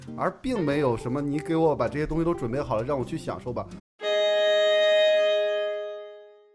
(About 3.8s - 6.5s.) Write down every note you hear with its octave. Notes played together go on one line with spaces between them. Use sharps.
G#4 D#5